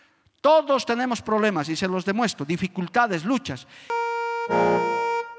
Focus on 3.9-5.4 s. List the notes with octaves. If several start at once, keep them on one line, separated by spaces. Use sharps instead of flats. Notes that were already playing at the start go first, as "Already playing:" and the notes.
Already playing: A#4
A#2 F3 G#3 A#4